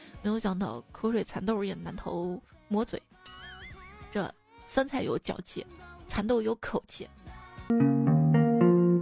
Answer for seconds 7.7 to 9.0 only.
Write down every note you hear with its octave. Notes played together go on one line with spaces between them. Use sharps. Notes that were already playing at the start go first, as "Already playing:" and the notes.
Already playing: A#3
C#3
D#2
A#3
F3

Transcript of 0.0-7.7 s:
没有想到口水蚕豆也难逃磨嘴，这酸菜有脚气，蚕豆有口气。